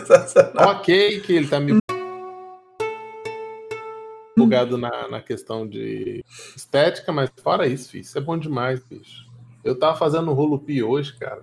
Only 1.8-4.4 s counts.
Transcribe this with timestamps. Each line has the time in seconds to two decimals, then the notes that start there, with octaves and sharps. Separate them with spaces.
1.89 F#4
2.80 A4
3.25 A4
3.71 A4